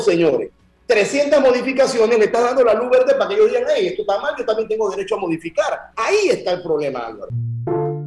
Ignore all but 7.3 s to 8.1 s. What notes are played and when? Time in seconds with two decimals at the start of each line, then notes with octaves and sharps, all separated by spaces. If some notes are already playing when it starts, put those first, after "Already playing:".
Already playing: A#2
7.67 D3 F4 A4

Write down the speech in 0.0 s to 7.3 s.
señores 300 modificaciones, le estás dando la luz verde para que ellos digan, hey, esto está mal, yo también tengo derecho a modificar. Ahí está el problema, Álvaro.